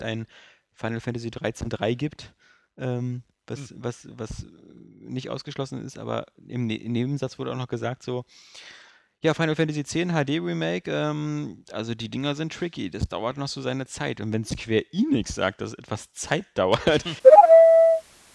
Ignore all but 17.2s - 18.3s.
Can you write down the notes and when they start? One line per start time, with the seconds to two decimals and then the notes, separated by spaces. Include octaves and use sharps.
17.25 C5
17.31 D#5
17.36 G#5
17.42 F5
17.48 E5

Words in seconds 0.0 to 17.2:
ein Final Fantasy 13.3 gibt, ähm, was, was, was äh, nicht ausgeschlossen ist, aber im, ne im Nebensatz wurde auch noch gesagt so, ja, Final Fantasy X HD Remake, ähm, also die Dinger sind tricky, das dauert noch so seine Zeit. Und wenn Square Enix sagt, dass etwas Zeit dauert,